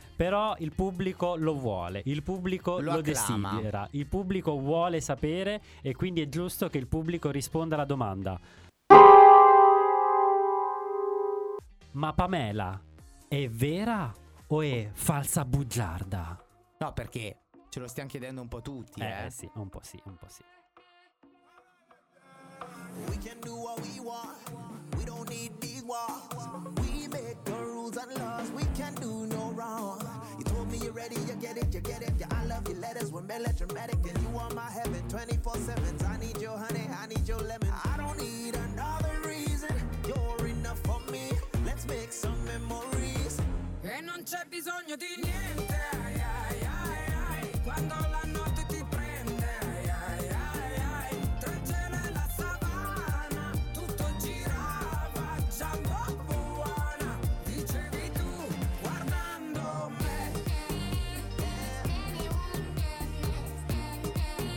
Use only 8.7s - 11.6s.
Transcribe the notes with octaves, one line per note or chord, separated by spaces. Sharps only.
G4 G#4 C5 B5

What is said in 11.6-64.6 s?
Ma Pamela è vera o è falsa bugiarda? No, perché ce lo stiamo chiedendo un po' tutti, eh. Eh sì, un po' sì, un po' sì. We can do what we want. We don't need these walls. We make the rules and laws. We can do no wrong. You ready, you get it, you get it. Yeah, I love your letters were melodramatic, and you are my heaven 24 7. I need your honey, I need your lemon. I don't need another reason. You're enough for me. Let's make some memories. E non c'è bisogno di niente,